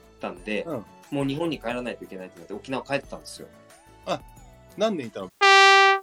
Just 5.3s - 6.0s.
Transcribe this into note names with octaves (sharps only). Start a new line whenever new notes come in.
G4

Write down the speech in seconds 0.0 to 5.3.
たんで、うんもう日本に帰らないといけないってなって沖縄帰ってたんですよ。何年いたの？